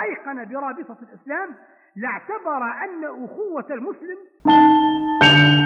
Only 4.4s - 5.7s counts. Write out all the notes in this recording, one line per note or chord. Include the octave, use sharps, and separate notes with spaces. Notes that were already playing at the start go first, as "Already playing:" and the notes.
D#4 A5 G7
D3 G6 C#7 F7